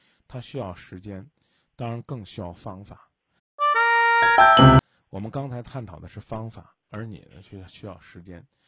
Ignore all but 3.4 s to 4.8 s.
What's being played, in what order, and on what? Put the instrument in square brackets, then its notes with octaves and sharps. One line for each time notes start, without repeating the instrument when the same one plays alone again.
[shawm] D5
A#4
[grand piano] G#6
[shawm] E5 [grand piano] G5 A5 G6
[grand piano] C#2 C3 F#7